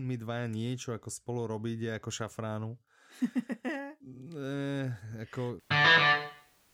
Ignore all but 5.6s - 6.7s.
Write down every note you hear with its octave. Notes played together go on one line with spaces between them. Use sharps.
D3
E3
D3